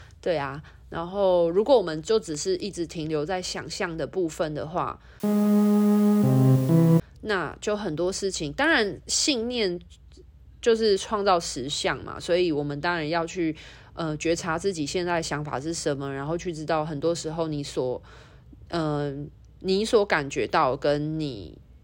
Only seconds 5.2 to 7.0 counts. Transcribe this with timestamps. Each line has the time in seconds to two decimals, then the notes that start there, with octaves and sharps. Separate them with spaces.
5.23 G#3
6.23 C3
6.69 E3